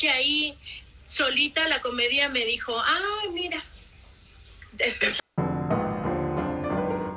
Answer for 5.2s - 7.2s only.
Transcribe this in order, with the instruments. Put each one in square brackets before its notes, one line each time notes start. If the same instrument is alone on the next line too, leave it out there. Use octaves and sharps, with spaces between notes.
[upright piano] F1 F2 D3 F#3
A#1 G#2 D#3 F#3 B4 D#5
D#2 D3 F3
F#1 F2 F3 D4 F4
D5
G#1 F#2 D#3 F#3
B4
A#4